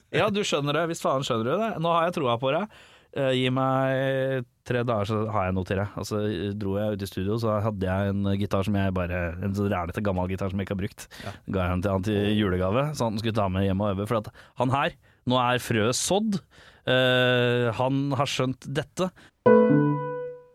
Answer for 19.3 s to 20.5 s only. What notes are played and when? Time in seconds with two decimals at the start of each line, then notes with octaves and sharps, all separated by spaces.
19.46 A3 B4
19.69 D3